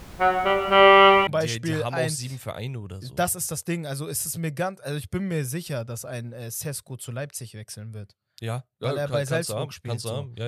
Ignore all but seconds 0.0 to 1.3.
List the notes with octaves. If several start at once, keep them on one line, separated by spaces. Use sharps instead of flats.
F#3
G3
G3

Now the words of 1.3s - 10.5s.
die, Beispiel die haben ein- auch sieben Vereine oder so. Das ist das Ding. Also es ist mir ganz, also ich bin mir sicher, dass ein äh, Sesko zu Leipzig wechseln wird. Ja, weil ja, er bei kannst du Salzburg haben, spielt, so. haben. Ja,